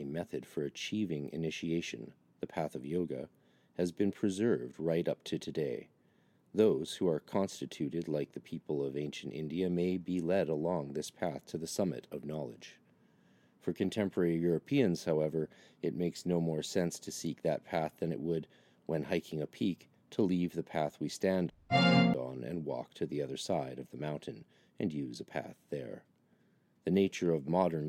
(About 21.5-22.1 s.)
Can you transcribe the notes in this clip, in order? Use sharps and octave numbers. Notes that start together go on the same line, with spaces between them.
C3 F3 A#3 C#4 F5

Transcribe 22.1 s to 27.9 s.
on and walk to the other side of the mountain and use a path there. The nature of modern